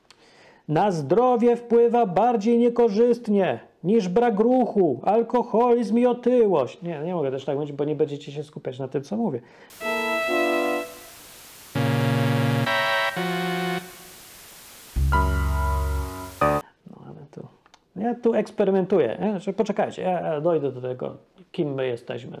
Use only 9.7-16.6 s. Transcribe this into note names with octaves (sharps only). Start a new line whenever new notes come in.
A#3 E4 A4 E5
B3 D4 F4
A#2 C#3
C#5 E5 G5 A#5 B5
F3 F#4
C#2
F#2 B5 F6
D2 D5 D#6